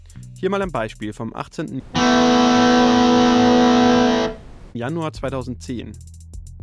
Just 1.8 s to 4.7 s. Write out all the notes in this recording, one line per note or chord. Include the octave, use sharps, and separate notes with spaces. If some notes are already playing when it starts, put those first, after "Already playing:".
E3 A3 B3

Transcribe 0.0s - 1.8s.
Hier mal ein Beispiel vom 18.